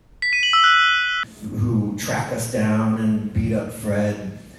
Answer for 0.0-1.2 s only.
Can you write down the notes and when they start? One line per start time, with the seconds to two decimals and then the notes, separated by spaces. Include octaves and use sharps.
0.22 B6
0.33 D#7
0.43 F#7
0.53 E6
0.64 F#6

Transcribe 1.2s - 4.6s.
who track us down and beat up Fred.